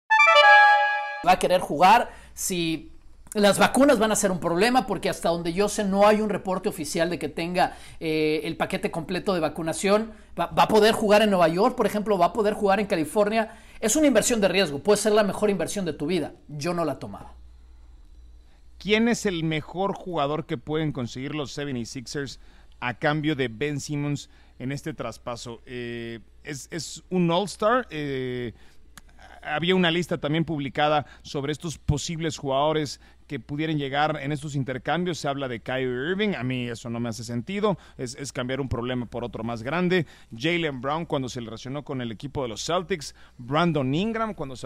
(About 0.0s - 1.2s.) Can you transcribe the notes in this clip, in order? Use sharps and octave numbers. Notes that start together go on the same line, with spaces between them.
A5
D6
E5
D5
G#5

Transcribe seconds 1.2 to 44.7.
va a querer jugar, si las vacunas van a ser un problema porque hasta donde yo sé no hay un reporte oficial de que tenga eh, el paquete completo de vacunación. Va, a poder jugar en Nueva York, por ejemplo, va a poder jugar en California. Es una inversión de riesgo, puede ser la mejor inversión de tu vida. Yo no la tomaba. ¿Quién es el mejor jugador que pueden conseguir los 76ers a cambio de Ben Simmons en este traspaso? Eh, es, es, un All-Star. Eh, había una lista también publicada sobre estos posibles jugadores que pudieran llegar en estos intercambios. Se habla de Kyrie Irving, a mí eso no me hace sentido, es, cambiar un problema por otro más grande. Jalen Brown cuando se relacionó con el equipo de los Celtics, Brandon Ingram cuando se